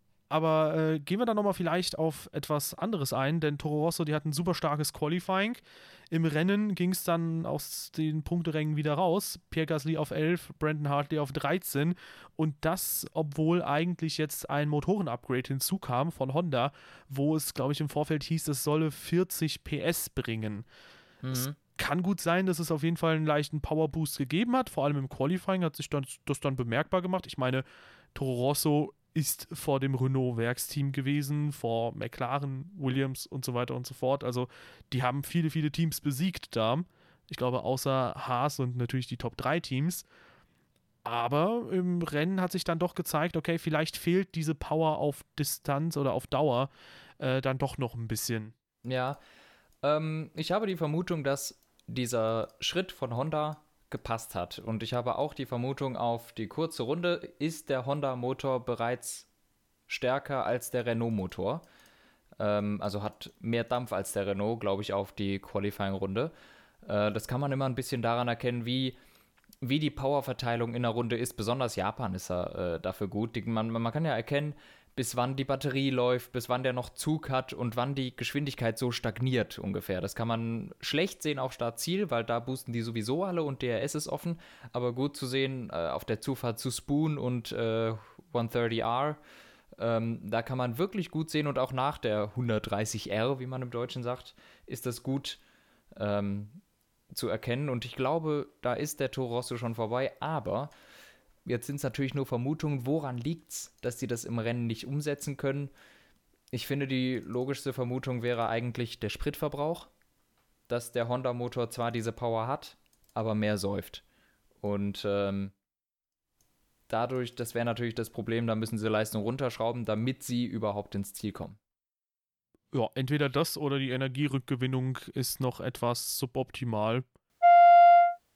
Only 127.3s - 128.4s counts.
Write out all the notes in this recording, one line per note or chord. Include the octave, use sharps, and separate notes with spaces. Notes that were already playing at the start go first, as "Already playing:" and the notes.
F5